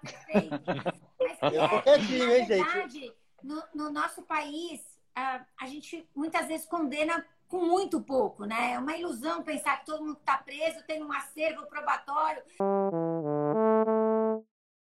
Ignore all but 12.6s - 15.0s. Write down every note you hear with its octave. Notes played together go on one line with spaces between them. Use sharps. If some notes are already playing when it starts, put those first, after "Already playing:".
Already playing: G3
E3
D3
A3
A3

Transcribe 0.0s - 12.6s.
perfeito. Mas, é, na verdade, no, no, nosso país, a, a gente muitas vezes condena com muito pouco, né? É uma ilusão pensar que todo mundo está preso, tem um acervo probatório,